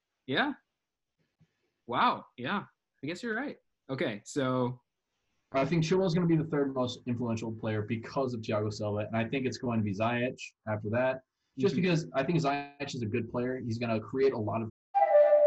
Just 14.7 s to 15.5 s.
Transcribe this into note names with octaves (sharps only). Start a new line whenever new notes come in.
G5
E5
D#5
D5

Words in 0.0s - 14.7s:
Yeah. Wow. Yeah. I guess you're right. Okay. So I think Chilwell's going to be the third most influential player because of Thiago Silva, and I think it's going to be Ziyech after that. Just Mhm. because I think Ziyech is a good player, he's going to create a lot of